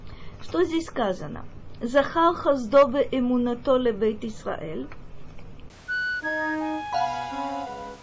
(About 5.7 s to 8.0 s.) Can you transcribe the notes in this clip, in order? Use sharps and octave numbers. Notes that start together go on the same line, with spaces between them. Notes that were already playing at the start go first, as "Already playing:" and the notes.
F#6
D#4 G#6
G#5
B2 F5 F#5 B5
C4 C#4
C#2 B4